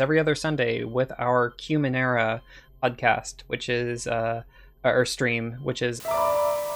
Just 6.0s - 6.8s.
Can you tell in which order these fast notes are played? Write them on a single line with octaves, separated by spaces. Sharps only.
E5 A#5 D6 D5 B5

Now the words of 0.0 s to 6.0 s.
every other Sunday, with our Cumanera podcast, which is uh, our stream, which is